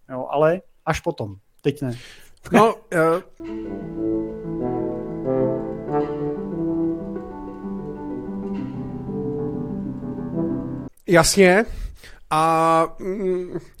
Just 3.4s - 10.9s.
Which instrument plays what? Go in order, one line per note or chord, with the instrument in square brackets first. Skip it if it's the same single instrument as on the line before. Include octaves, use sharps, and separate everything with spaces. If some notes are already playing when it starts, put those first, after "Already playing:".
Already playing: [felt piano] E4
A3
[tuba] G2 [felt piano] B4
[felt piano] E3
[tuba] A2 [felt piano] E4
[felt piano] A3
B4
E3
[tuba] B2 [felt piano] E4
[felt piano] A3
B4
E3
[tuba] C3 [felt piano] E4
[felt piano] A3
B4
E3
[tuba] D3 [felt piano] F#4
[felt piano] D4
[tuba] D3 [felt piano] B4
[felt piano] G3
[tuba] E3 [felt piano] F#4
[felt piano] D4
B4
G3
F#4
D4
B4
G3
[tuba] D3 [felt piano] F#4
[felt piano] D4
[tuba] B2 [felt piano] B4
[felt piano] G3
G3
C3
E2
E2
[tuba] D3 [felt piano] G3
[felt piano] C3
E2
E2
G3
C3
E2
E2
[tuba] E3 [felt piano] G3
[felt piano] C3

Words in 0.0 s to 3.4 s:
Jo? Ale až potom. Teď ne. No, eh,